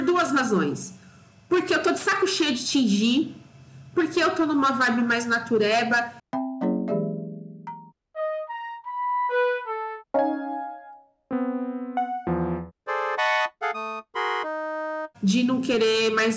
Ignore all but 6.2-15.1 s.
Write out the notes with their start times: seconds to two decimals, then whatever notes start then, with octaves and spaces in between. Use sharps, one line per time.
6.33 C4 E5 G5 B5
6.61 F#3 A#3 C#4 E4 G#4 C#5
6.88 E3 G#3 G4 G#4 D5 E5
7.67 A#5
8.16 D#5
8.49 A#5
8.86 B5
9.30 B4
9.67 A4
10.14 C#4 D#4 F5 G#5
11.31 B3 C4
11.97 F#5
12.27 E2 F3
12.87 G#4 A4 C5 D5
13.18 D#5 F#5 A5 B5 C#6 D#6
13.62 G#4 A4 F5 F#5
13.74 A3 D#6
14.15 F#4 G#4 A#4 B5 C6
14.43 D#4